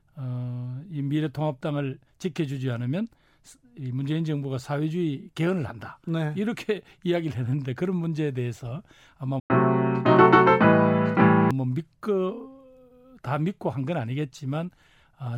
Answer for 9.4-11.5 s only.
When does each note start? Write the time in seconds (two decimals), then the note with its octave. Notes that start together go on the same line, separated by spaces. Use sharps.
9.50 C3 F#3 A3
10.05 C3 F#3 A3 D#4
10.19 F#4 A4
10.32 F#4 A4
10.46 A4 C5
10.61 A2 E3 G3 B4 D#5
11.17 A2 E3 G3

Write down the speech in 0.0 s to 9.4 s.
어이 미래통합당을 지켜주지 않으면 이 문재인 정부가 사회주의 개헌을 한다. 네. 이렇게 이야기를 했는데 그런 문제에 대해서 아마